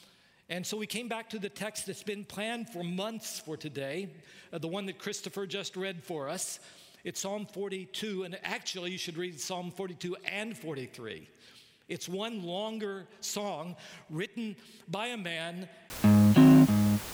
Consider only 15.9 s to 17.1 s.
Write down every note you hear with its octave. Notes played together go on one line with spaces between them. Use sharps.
G#2
D#3 F#3 C4
G#2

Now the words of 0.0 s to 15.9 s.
And so we came back to the text that's been planned for months for today, uh, the one that Christopher just read for us. It's Psalm 42, and actually, you should read Psalm 42 and 43. It's one longer song written by a man